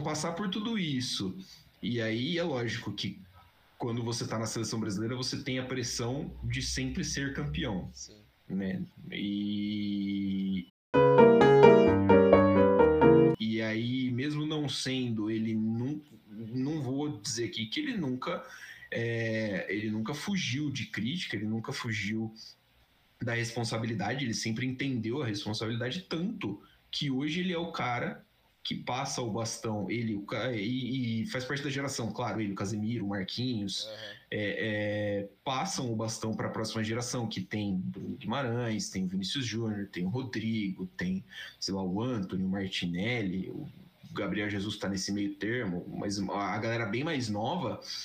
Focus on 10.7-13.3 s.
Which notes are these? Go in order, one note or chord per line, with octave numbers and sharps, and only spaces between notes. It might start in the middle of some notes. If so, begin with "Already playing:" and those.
C#3 B4
G3 A#3 E4 A#4
C#3 G#4
G3 A#3 E4 A#4
G2
G3 C#4 A#4
G2 C#5
G3 C#4 B4
D#2 A#4
C#3 E3 A#3 A#4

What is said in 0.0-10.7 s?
passar por tudo isso. E aí é lógico que quando você tá na seleção brasileira, você tem a pressão de sempre ser campeão, Sim. né? E,